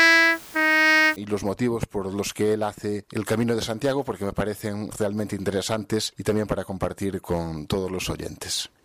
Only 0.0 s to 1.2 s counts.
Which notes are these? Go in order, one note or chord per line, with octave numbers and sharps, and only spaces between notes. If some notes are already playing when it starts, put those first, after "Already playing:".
Already playing: E4
D#4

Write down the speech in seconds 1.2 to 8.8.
y los motivos por los que él hace el Camino de Santiago, porque me parecen realmente interesantes y también para compartir con todos los oyentes.